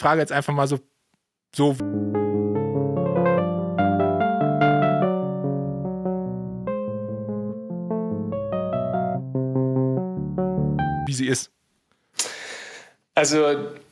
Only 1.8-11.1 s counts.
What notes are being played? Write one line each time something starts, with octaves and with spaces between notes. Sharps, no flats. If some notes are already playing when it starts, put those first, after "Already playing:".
Already playing: G#2 D4
G#2
G#2 G#4
G#2
C#3 A4
C#3
F3 C#5
C5
F3 B4
C5
G2 D5
G3
G2 F5
G3 E5
A3 F5
D3 E5
D3 F5
F#3 E5
F#3 D5
C#3
C#3
D2
F#3
F#3
B2
C2
G#3 C5
A2
A2
G#3
A3
F3
A3
G#2
C2 C#5
F#3 D#5
B2 E5
F#3 F5
C3
C3
C3
C3
F#3
D2
F#3
D2
E2 G5